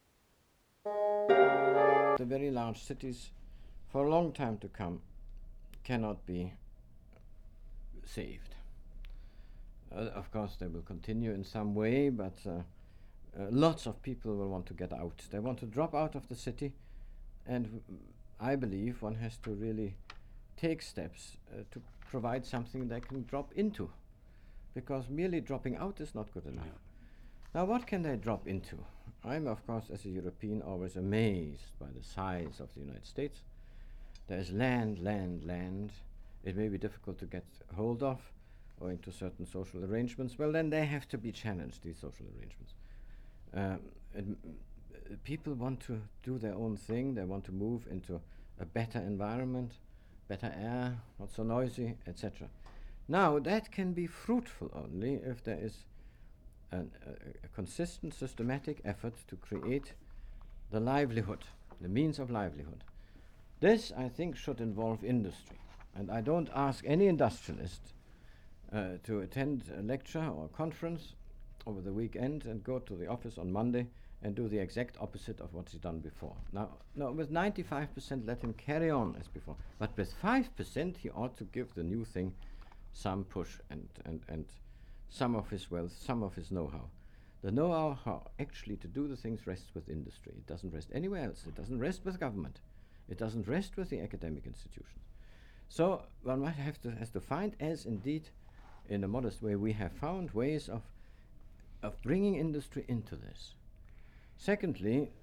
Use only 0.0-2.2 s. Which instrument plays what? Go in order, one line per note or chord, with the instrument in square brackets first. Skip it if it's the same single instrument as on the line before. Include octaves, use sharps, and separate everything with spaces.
[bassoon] G#3
[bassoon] C#3 [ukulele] G4 A#4 F5
[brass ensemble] G#4 A4 D5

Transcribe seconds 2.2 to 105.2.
the very large cities, for a long time to come, cannot be saved. Uh, of course, they will continue in some way, but uh, uh, lots of people will want to get out. They want to drop out of the city, and I believe one has to really take steps uh, to provide something they can drop into, because merely dropping out is not good enough. Now, what can they drop into? I'm, of course, as a European, always amazed by the size of the United States. There's land, land, land. It may be difficult to get hold of owing to certain social arrangements. Well, then they have to be challenged, these social arrangements. Um, people want to do their own thing, they want to move into a better environment, better air, not so noisy, etc. Now, that can be fruitful only if there is an, a, a consistent, systematic effort to create the livelihood, the means of livelihood. This, I think, should involve industry. And I don't ask any industrialist uh, to attend a lecture or a conference over the weekend and go to the office on Monday and do the exact opposite of what he's done before. Now, no, with 95%, let him carry on as before. But with 5%, he ought to give the new thing some push and, and, and some of his wealth, some of his know-how. The know-how how actually to do the things rests with industry. It doesn't rest anywhere else. It doesn't rest with government. It doesn't rest with the academic institutions. So one might have to has to find, as indeed, in a modest way, we have found ways of of bringing industry into this. Secondly,